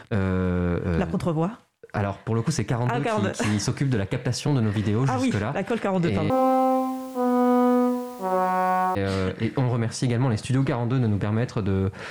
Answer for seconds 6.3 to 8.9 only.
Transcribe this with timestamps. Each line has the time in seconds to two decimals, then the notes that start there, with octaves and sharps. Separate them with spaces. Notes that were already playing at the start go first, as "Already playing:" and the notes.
Already playing: C4
7.16 B3
8.21 F#3